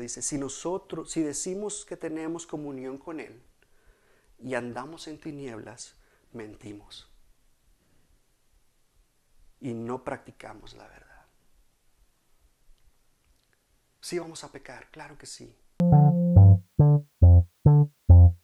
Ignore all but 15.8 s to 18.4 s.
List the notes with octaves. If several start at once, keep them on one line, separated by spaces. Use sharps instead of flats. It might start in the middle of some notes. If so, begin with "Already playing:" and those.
Already playing: F3
D3
G2
D3
F2
D3
F2